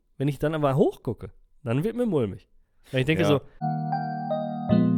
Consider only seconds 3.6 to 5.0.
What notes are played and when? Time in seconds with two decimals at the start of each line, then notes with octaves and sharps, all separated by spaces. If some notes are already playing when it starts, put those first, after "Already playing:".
Already playing: D#3 G3 A#3 F5 F#5
3.92 G5
4.30 D#5
4.69 A#2 F3 G#3 B3 D#5